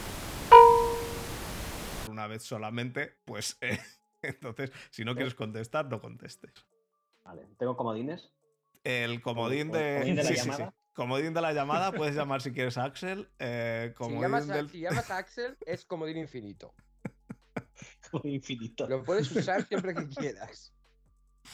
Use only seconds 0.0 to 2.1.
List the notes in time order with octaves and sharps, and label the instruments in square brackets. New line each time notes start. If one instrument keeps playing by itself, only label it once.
[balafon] A#4 A#5 B5